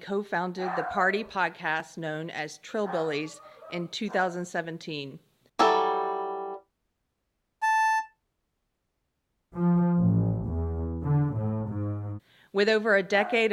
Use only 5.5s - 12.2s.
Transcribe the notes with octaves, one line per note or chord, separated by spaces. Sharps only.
E3 F#3 G3 A4
A5
F3
A1
E2
D3
A2
G#2